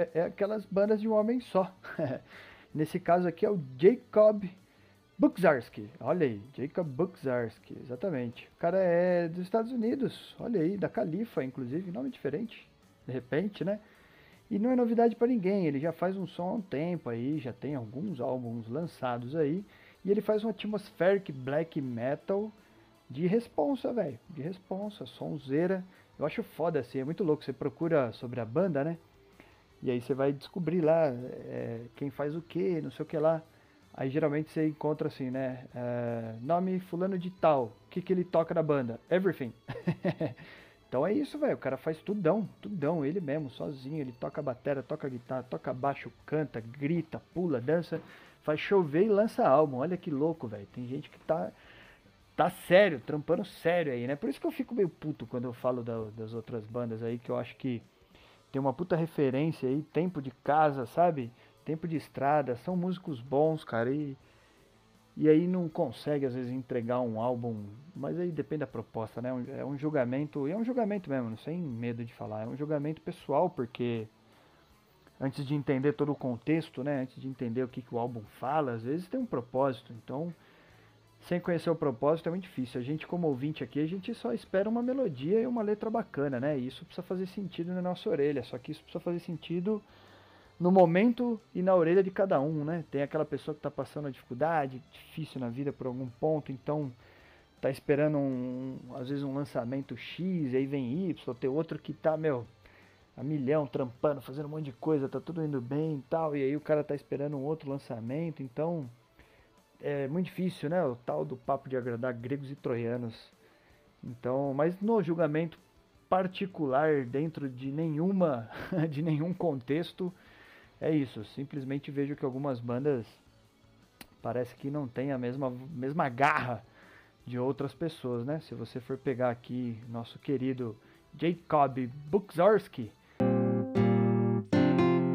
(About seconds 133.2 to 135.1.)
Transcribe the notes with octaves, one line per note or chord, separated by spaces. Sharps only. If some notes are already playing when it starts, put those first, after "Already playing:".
Already playing: A#2 G3 C4
A#2 G3
C3 F3 D4
F4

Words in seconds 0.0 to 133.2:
É, é aquelas bandas de um homem só. Nesse caso aqui é o Jacob Bukzarski, olha aí, Jacob Bukzarski, exatamente. O cara é dos Estados Unidos, olha aí, da Califa, inclusive, nome diferente, de repente, né? E não é novidade para ninguém, ele já faz um som há um tempo aí, já tem alguns álbuns lançados aí, e ele faz um atmospheric black metal de responsa, velho, de responsa, sonzeira. Eu acho foda assim, é muito louco, você procura sobre a banda, né? E aí você vai descobrir lá é, quem faz o que, não sei o que lá. Aí geralmente você encontra assim, né? Uh, nome fulano de tal. O que, que ele toca na banda? Everything. então é isso, velho. O cara faz tudão, tudão, ele mesmo, sozinho. Ele toca bateria, toca guitarra, toca baixo, canta, grita, pula, dança, faz chover e lança álbum. Olha que louco, velho. Tem gente que tá tá sério, trampando sério aí, né? Por isso que eu fico meio puto quando eu falo da, das outras bandas aí, que eu acho que tem uma puta referência aí, tempo de casa, sabe? Tempo de estrada, são músicos bons, cara, e, e aí não consegue às vezes entregar um álbum, mas aí depende da proposta, né? É um julgamento, e é um julgamento mesmo, sem medo de falar, é um julgamento pessoal, porque antes de entender todo o contexto, né, antes de entender o que, que o álbum fala, às vezes tem um propósito, então sem conhecer o propósito é muito difícil. A gente, como ouvinte aqui, a gente só espera uma melodia e uma letra bacana, né? E isso precisa fazer sentido na nossa orelha. Só que isso precisa fazer sentido no momento e na orelha de cada um, né? Tem aquela pessoa que está passando uma dificuldade, difícil na vida por algum ponto, então tá esperando um, às vezes um lançamento X, e aí vem Y, tem outro que tá, meu, a milhão, trampando, fazendo um monte de coisa, tá tudo indo bem e tal, e aí o cara tá esperando um outro lançamento, então é muito difícil, né? O tal do papo de agradar gregos e troianos. Então, mas no julgamento particular dentro de nenhuma de nenhum contexto, é isso. Simplesmente vejo que algumas bandas parece que não tem a mesma, mesma garra de outras pessoas, né? Se você for pegar aqui nosso querido Jacob Bukzarski,